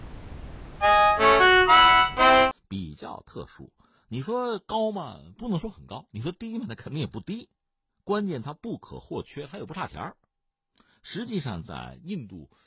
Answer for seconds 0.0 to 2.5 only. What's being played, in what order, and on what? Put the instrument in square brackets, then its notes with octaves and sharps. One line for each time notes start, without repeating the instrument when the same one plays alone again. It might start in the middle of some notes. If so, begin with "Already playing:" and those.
[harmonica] D#5 G#5
A3 C#4
F#4
F#5 B5 E6
C4 E4 C5